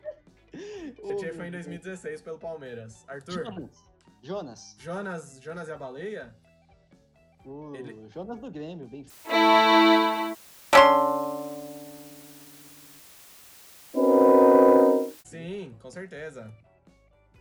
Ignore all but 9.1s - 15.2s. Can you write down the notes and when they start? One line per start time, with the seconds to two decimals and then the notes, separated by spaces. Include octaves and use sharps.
9.31 A3 E4
10.73 D3 C#4 C6
13.97 C4 C#4 D#4 F#4 A#4 B4